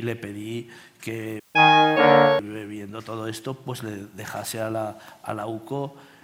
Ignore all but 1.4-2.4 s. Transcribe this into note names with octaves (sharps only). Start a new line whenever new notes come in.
D#3 G#5
D3 A#3 A#4 C#5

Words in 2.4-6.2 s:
viendo todo esto pues le dejase a la, a la UCO